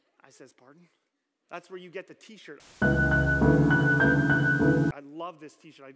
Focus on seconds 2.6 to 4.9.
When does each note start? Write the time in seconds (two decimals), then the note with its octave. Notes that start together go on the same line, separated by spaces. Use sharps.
2.82 C#2 C#3 E3 F#6
3.11 F#6
3.41 D2 C#3 E3
3.71 F#6
4.00 D2 C#3 E3 G6
4.30 F#6
4.60 D2 C#3 E3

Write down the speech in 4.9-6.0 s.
I love this t shirt.